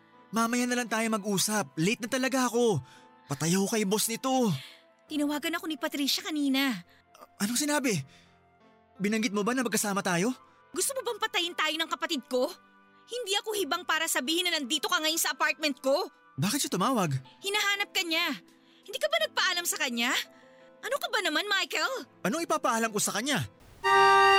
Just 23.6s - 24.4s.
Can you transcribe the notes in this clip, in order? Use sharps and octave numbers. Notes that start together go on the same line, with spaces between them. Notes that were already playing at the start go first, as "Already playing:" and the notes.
G4 A#5